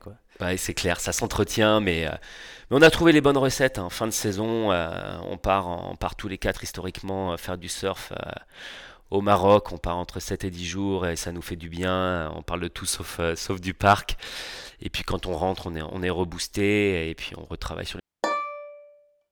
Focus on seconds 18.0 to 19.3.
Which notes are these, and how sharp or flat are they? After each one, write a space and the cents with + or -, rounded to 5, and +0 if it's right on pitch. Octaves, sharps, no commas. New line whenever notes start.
D5 -5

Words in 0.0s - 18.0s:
Quoi. Ouais, c'est clair, ça s'entretient, mais, euh, mais, on a trouvé les bonnes recettes. Hein. fin de saison, euh, on, part on part tous les quatre historiquement euh, faire du surf au Maroc. On part entre 7 et 10 jours et ça nous fait du bien. On parle de tout sauf, sauf du parc. Et puis quand on rentre, on est, on est reboosté et puis on retravaille sur